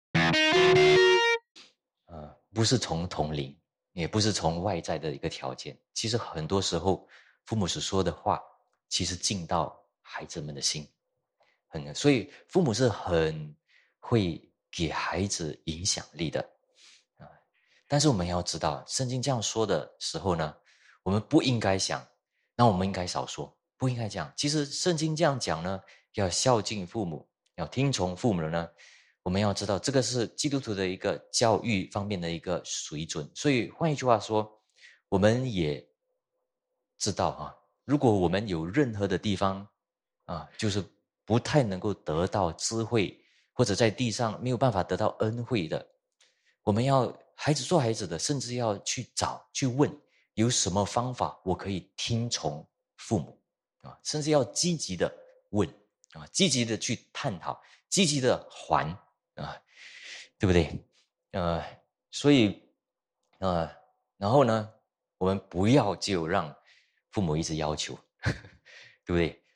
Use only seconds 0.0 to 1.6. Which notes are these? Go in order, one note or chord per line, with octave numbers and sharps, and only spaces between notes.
E2
D#4
E3 F4 F#4
D#3 F5
A#4